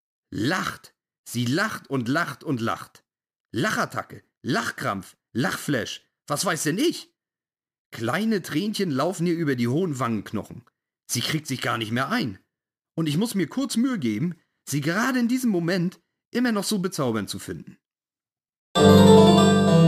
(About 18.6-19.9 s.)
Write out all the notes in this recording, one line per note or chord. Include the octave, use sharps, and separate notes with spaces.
G2 D3 F3 G4
C5
A#4
A4
E4
F4
G4
E3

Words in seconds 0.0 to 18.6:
lacht. Sie lacht und lacht und lacht. Lachattacke, Lachkrampf, Lachflash, was weiß denn ich? Kleine Tränchen laufen ihr über die hohen Wangenknochen. Sie kriegt sich gar nicht mehr ein. Und ich muss mir kurz Mühe geben, sie gerade in diesem Moment immer noch so bezaubernd zu finden.